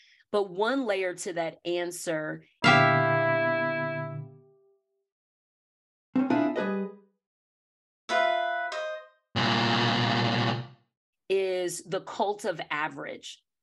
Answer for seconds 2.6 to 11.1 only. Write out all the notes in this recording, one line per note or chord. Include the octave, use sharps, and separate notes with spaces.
A#2 D3 B3 E4 G4 E5 F5
C4 C#4
B3 C4 D4 E4 F4 G#4
G3 G#4 B4 D#5
F4 B4 E5
C5 D#5
C2 A#2